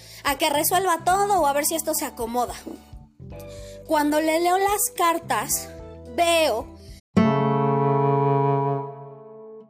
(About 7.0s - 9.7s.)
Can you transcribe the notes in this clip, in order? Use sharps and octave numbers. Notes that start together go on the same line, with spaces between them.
C#3 A3